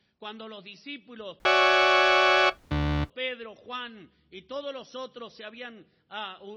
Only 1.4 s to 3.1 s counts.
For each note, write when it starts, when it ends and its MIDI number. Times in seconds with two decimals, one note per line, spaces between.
1.45 2.49 66
1.45 2.49 73
1.45 2.49 74
1.45 2.49 76
1.45 2.49 80
2.71 3.04 38